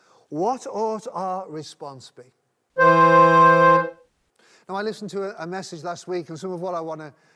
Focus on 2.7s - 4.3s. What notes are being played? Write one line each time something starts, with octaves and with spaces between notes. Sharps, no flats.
E3 C5